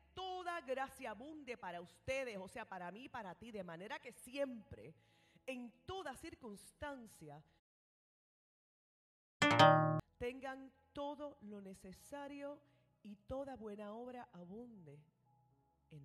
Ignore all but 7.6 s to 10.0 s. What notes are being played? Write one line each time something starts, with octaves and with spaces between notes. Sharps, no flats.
D4
A#2
D#3